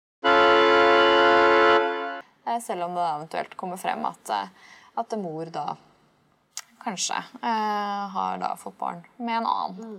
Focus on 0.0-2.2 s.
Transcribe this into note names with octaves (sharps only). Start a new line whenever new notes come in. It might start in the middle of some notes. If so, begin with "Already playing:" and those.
C#4 F4 A4 F5 B5 F#6